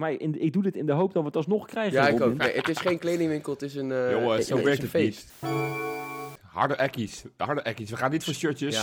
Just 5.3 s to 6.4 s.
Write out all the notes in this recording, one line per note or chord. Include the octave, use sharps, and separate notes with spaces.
C#3 E4 A4 F#5 C#6 D7